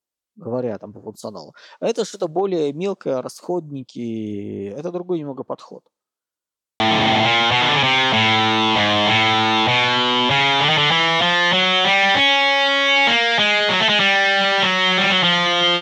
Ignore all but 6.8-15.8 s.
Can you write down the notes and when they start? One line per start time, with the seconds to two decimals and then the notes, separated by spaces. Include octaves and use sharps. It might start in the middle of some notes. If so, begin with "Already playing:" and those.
Already playing: A2
6.90 D3
6.97 C#3
7.06 C3
7.14 B2
7.21 A#2
7.51 B2
7.61 D#3
7.68 D3
7.75 C#3
7.84 C3
8.13 A2
8.76 G#2
9.06 A2
9.68 B2
10.30 C#3
10.60 D3
10.70 D#3
10.78 D3
10.91 E3
11.22 F3
11.53 F#3
11.85 G3
12.15 C#4
13.07 A#3
13.39 G#3
13.69 F#3
13.80 A3
13.89 G#3
14.00 G3
14.62 F#3
14.98 G3
15.10 F#3
15.23 F3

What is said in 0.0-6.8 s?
говоря там по функционалу. А это что-то более мелкое, расходники, это другой немного подход.